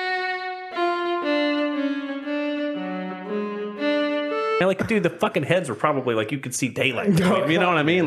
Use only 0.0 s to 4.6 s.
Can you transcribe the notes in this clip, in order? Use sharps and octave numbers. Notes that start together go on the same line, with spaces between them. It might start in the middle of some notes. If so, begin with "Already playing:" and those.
Already playing: F#4
F4
D4
C#4
D4
F#3
G#3
D4
A4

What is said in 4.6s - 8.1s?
I'm like, dude, the fucking heads were probably like you could see daylight. Like, you know what I mean?